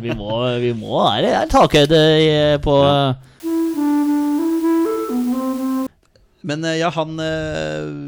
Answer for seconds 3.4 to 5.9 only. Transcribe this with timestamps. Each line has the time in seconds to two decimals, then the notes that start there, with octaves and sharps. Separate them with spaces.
3.43 E4
3.75 D4
4.06 D4
4.38 E4
4.62 E4
4.85 A4
5.09 B3
5.25 B3
5.32 C4
5.56 C4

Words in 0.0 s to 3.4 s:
Vi må, vi må Det er takhøyde på på